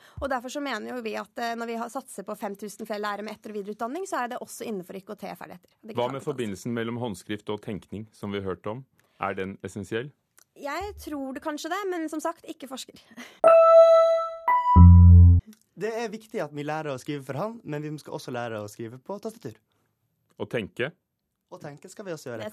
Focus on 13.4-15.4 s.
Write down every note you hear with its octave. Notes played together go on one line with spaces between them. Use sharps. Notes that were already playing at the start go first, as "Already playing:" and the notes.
E5 E6
B5
F2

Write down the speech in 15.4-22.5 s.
Det er viktig at vi lærer å skrive for hånd, men vi skal også lære å skrive på tastatur. Å tenke? og tenke skal vi også gjøre.